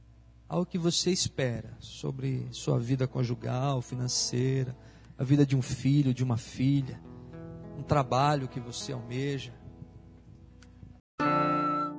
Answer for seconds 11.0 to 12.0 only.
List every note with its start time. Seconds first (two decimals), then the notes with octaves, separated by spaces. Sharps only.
11.20 F2 D3 D4 E6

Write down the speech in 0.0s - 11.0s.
algo que você espera sobre sua vida conjugal, financeira, a vida de um filho, de uma filha, um trabalho que você almeja.